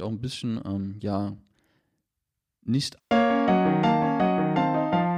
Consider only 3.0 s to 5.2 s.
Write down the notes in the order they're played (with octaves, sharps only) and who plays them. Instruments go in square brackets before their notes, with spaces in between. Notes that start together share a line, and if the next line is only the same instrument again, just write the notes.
[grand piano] A#3 C#5 F5
C#4
F#3 D#5 F#5
D#3
A#3 F5 A5
C#4
F#3 D#5 F#5
D#3
C4 F5 A5
D#4
F3 F5 A5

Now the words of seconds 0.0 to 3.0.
auch ein bisschen, ähm, ja, nicht